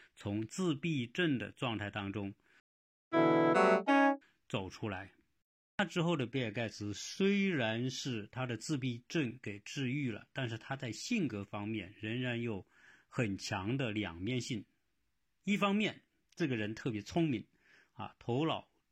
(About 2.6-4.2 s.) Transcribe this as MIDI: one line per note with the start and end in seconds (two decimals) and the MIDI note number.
3.14 3.54 47
3.14 3.54 50
3.14 3.54 52
3.14 3.54 64
3.55 3.75 54
3.55 3.75 55
3.55 3.75 57
3.55 3.75 59
3.55 3.75 66
3.55 3.75 76
3.88 4.09 61
3.88 4.09 63
3.88 4.09 80